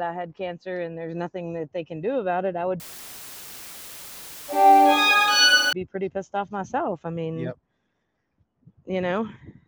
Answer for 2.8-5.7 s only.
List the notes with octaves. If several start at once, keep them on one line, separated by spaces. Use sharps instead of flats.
D4 G4
G#5 D#6
F#6